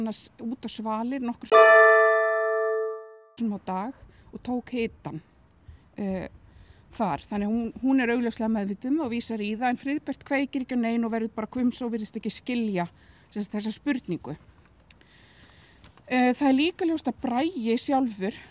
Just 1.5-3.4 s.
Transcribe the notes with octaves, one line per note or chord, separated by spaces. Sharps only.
A4 E5 D6 A6